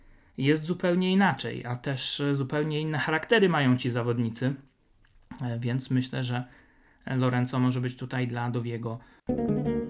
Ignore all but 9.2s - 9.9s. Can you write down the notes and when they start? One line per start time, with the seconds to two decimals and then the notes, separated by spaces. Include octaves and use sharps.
9.29 D2 B3
9.38 A#3
9.48 D3 G#3
9.56 B3
9.65 D2 A#3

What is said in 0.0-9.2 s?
jest zupełnie inaczej, a też e, zupełnie inne charaktery mają ci zawodnicy, e, więc myślę, że Lorenzo może być tutaj dla Dowiego